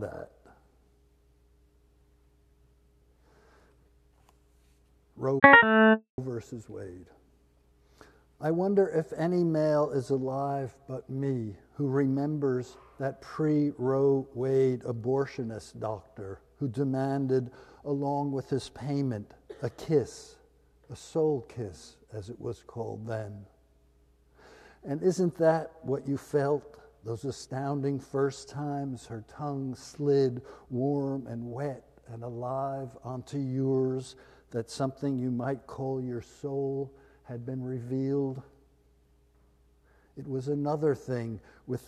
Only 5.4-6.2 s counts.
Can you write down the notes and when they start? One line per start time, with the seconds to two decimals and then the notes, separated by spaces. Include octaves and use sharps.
5.44 C#4
5.53 A#4
5.63 A3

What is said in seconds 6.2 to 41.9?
versus Wade. I wonder if any male is alive but me who remembers that pre Roe Wade abortionist doctor who demanded, along with his payment, a kiss, a soul kiss, as it was called then. And isn't that what you felt those astounding first times her tongue slid warm and wet and alive onto yours, that something you might call your soul had been revealed? It was another thing with